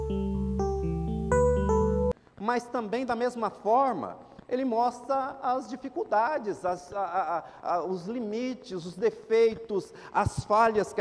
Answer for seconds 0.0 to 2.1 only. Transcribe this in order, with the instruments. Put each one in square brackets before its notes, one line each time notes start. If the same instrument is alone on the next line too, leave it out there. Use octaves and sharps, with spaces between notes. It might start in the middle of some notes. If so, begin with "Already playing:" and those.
Already playing: [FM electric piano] C#2 A4
G3
C#2
C#2 G4
E3
A3
D2 B4
G3
A4
D2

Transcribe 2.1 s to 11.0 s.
mas também da mesma forma ele mostra as dificuldades, as, a, a, a, os limites, os defeitos, as falhas que